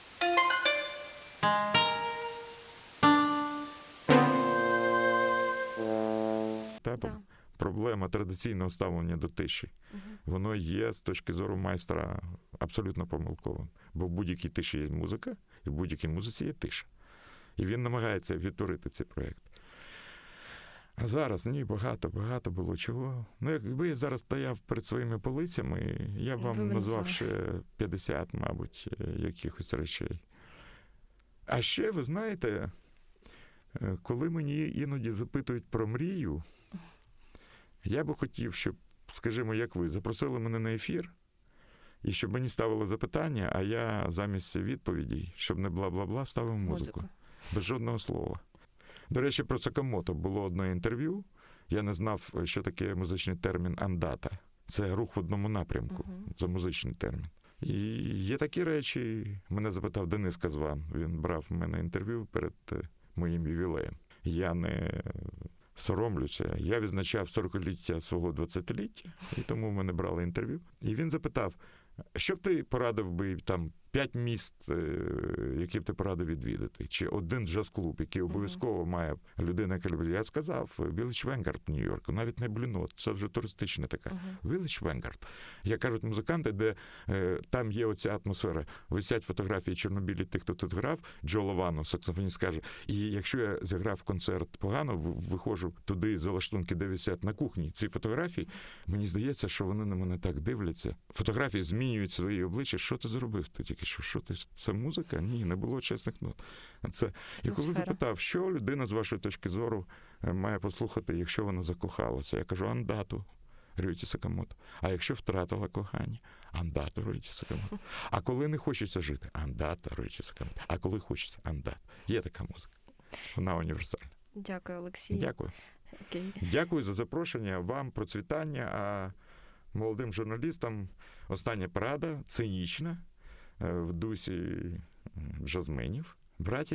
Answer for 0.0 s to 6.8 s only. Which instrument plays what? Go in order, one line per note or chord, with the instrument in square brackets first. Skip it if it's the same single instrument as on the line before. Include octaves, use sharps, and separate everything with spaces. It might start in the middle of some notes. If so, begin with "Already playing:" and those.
[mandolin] F4
C6
F#6
D5
[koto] G#3
A#4
D4
[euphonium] A#2 [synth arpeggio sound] D3 B3 C4 [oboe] C5
[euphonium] A2